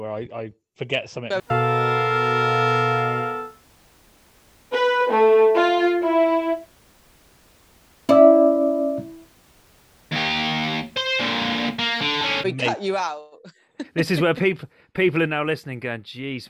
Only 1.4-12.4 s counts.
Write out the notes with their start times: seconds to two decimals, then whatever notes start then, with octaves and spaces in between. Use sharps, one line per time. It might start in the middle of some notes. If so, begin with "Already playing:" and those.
1.50 B2 B3 A4 A#4 F5
4.72 B4
5.11 A3
5.56 F4
6.03 E4
8.09 C#4 E4 D5 E5
10.12 D#2 G4
10.97 C5 C6
11.20 A#2 D3
11.79 A#3
12.01 D3
12.22 D3 C#4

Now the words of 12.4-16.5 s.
we ma- cut you out. This is where people people are now listening, going, "Geez,